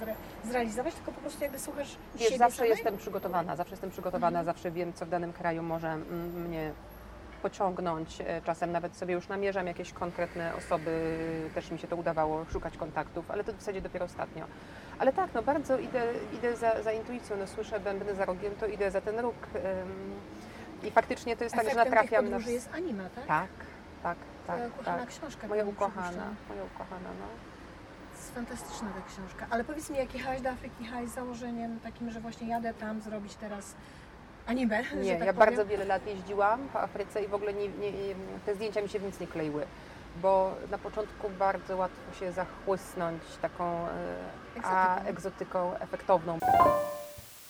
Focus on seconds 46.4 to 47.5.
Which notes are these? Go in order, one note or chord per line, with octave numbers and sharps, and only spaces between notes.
F#5
G5
F5
C6
D5